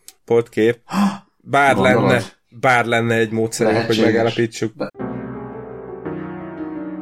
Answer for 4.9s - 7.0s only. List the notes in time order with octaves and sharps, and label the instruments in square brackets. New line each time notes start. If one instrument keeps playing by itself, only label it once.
[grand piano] G4
[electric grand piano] C2 B2 F#3 A3 C4 [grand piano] F#4
[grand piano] G4
G#4
A4
G4
F#4
[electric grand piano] F#2 D#3 F#3 [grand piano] F4
[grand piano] F4
E4
D#4
D4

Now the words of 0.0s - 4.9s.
portkép. Bár Gondolod? lenne, bár lenne egy módszer, hogy megállapítsuk.